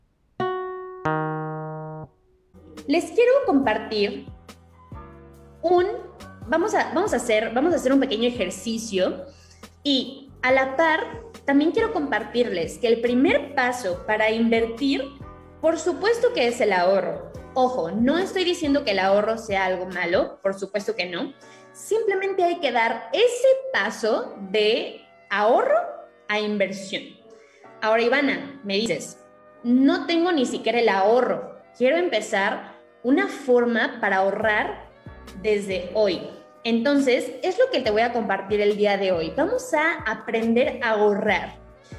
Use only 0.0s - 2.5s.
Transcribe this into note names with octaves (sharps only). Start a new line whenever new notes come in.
F#4
D#3